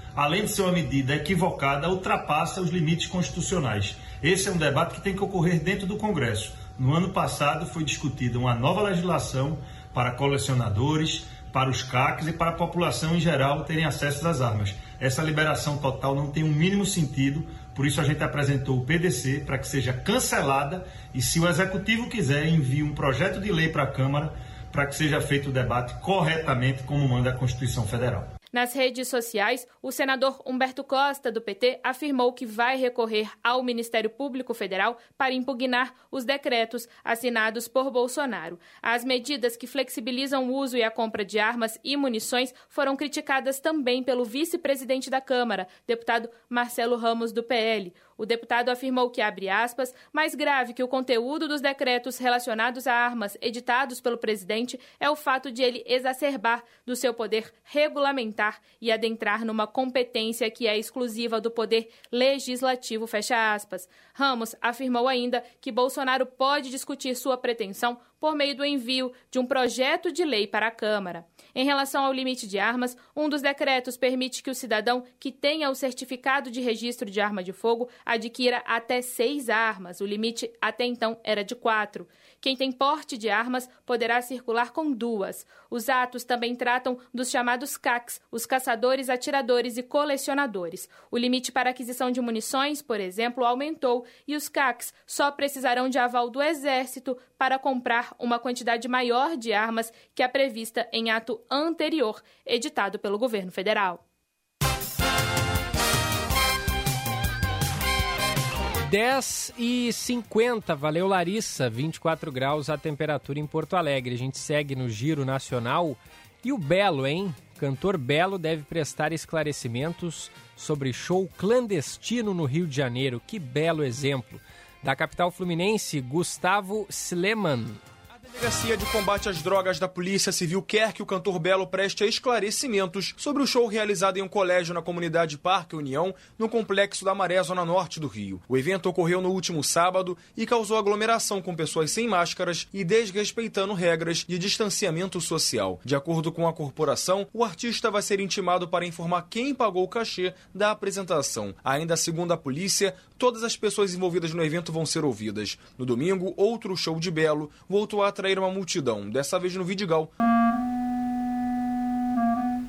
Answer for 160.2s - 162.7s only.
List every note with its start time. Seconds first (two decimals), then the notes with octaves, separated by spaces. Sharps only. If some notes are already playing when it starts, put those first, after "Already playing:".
Already playing: A#3
160.52 B3
162.16 A#3
162.36 B3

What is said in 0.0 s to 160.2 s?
além de ser uma medida equivocada, ultrapassa os limites constitucionais. Esse é um debate que tem que ocorrer dentro do Congresso. No ano passado foi discutida uma nova legislação para colecionadores, para os CACs e para a população em geral terem acesso às armas. Essa liberação total não tem o um mínimo sentido, por isso a gente apresentou o PDC para que seja cancelada e, se o Executivo quiser, envie um projeto de lei para a Câmara para que seja feito o debate corretamente, como manda a Constituição Federal. Nas redes sociais, o senador Humberto Costa, do PT, afirmou que vai recorrer ao Ministério Público Federal para impugnar os decretos assinados por Bolsonaro. As medidas que flexibilizam o uso e a compra de armas e munições foram criticadas também pelo vice-presidente da Câmara, deputado Marcelo Ramos, do PL. O deputado afirmou que, abre aspas, mais grave que o conteúdo dos decretos relacionados a armas editados pelo presidente é o fato de ele exacerbar do seu poder regulamentar e adentrar numa competência que é exclusiva do poder legislativo, fecha aspas. Ramos afirmou ainda que Bolsonaro pode discutir sua pretensão por meio do envio de um projeto de lei para a Câmara. Em relação ao limite de armas, um dos decretos permite que o cidadão que tenha o certificado de registro de arma de fogo adquira até seis armas. O limite até então era de quatro. Quem tem porte de armas poderá circular com duas. Os atos também tratam dos chamados CACs, os caçadores, atiradores e colecionadores. O limite para aquisição de munições, por exemplo, aumentou e os CACs só precisarão de aval do Exército para comprar uma quantidade maior de armas que a prevista em ato anterior, editado pelo governo federal. 10 e 50, valeu Larissa, 24 graus a temperatura em Porto Alegre. A gente segue no giro nacional e o Belo, hein? Cantor Belo deve prestar esclarecimentos sobre show clandestino no Rio de Janeiro. Que belo exemplo. Da capital fluminense, Gustavo Sleman. Delegacia de Combate às Drogas da Polícia Civil quer que o cantor Belo preste esclarecimentos sobre o show realizado em um colégio na comunidade Parque União, no complexo da Maré, zona norte do Rio. O evento ocorreu no último sábado e causou aglomeração com pessoas sem máscaras e desrespeitando regras de distanciamento social. De acordo com a corporação, o artista vai ser intimado para informar quem pagou o cachê da apresentação. Ainda segundo a polícia, todas as pessoas envolvidas no evento vão ser ouvidas. No domingo, outro show de Belo voltou a atrair uma multidão, dessa vez no Vidigal,